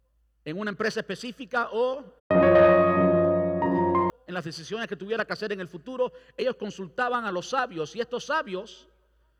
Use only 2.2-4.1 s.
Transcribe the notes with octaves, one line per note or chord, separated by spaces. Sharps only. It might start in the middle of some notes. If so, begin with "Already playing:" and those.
F#2 F3 D#5
C#5
D#5
F#2 F3
F#2 F3 A#5
C6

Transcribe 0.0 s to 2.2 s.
en una empresa específica o